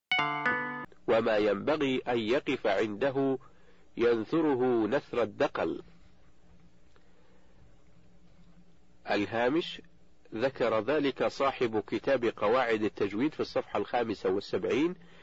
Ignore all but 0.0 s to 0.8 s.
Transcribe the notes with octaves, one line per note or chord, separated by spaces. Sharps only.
F#5
D3 F5
B3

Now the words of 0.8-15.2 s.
وما ينبغي أن يقف عنده ينثره نثر الدقل. الهامش ذكر ذلك صاحب كتاب قواعد التجويد في الصفحة الخامسة والسبعين